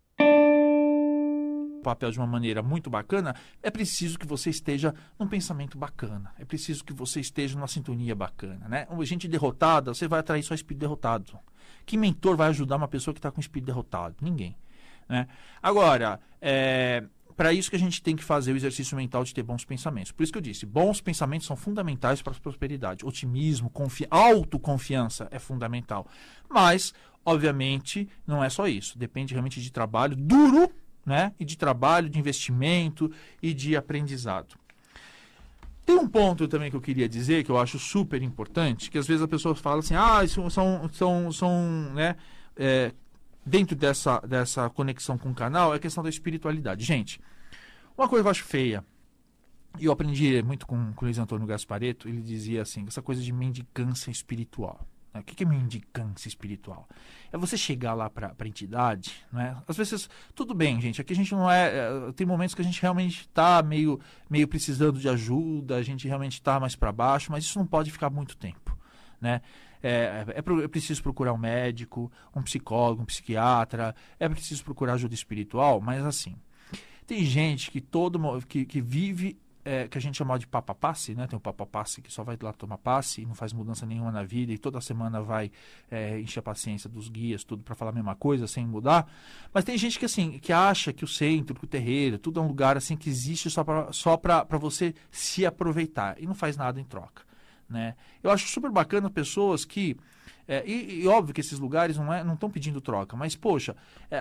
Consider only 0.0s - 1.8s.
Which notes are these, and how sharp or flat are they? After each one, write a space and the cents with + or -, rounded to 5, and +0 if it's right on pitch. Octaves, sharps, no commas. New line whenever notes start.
D4 +5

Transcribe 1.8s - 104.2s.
papel de uma maneira muito bacana, é preciso que você esteja num pensamento bacana. É preciso que você esteja numa sintonia bacana. Né? Uma gente derrotada, você vai atrair só espírito derrotado. Que mentor vai ajudar uma pessoa que está com espírito derrotado? Ninguém. Né? Agora, é, para isso que a gente tem que fazer o exercício mental de ter bons pensamentos. Por isso que eu disse, bons pensamentos são fundamentais para a prosperidade. Otimismo, confi autoconfiança é fundamental. Mas, obviamente, não é só isso. Depende realmente de trabalho duro, né? E de trabalho, de investimento e de aprendizado. Tem um ponto também que eu queria dizer, que eu acho super importante, que às vezes a pessoa fala assim, ah, isso são, são, são né, é, dentro dessa, dessa conexão com o canal, é a questão da espiritualidade. Gente, uma coisa que eu acho feia, e eu aprendi muito com, com o Luiz Antônio Gaspareto, ele dizia assim, essa coisa de mendicância espiritual. Né? O que é mendicância espiritual? É você chegar lá para a entidade, né? Às vezes, tudo bem, gente, aqui a gente não é, é tem momentos que a gente realmente está meio, meio precisando de ajuda, a gente realmente está mais para baixo, mas isso não pode ficar muito tempo, né? É, é, é, preciso procurar um médico, um psicólogo, um psiquiatra, é preciso procurar ajuda espiritual, mas assim, tem gente que todo que, que vive é, que a gente chama de papa passe, né? Tem o papa passe que só vai lá tomar passe e não faz mudança nenhuma na vida e toda semana vai é, encher a paciência dos guias, tudo para falar a mesma coisa sem mudar. Mas tem gente que assim que acha que o centro, que o terreiro, tudo é um lugar assim que existe só para só para você se aproveitar e não faz nada em troca, né? Eu acho super bacana pessoas que é, e, e, óbvio que esses lugares não estão é, pedindo troca, mas, poxa, é,